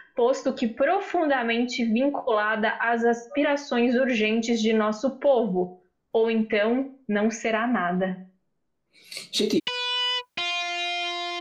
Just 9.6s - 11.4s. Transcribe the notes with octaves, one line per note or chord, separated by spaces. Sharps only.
B4
F4